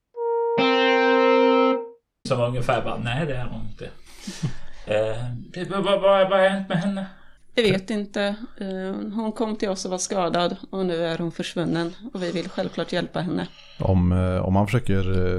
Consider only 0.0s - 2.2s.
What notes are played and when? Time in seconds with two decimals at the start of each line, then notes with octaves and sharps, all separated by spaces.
0.17 A#4
0.59 C4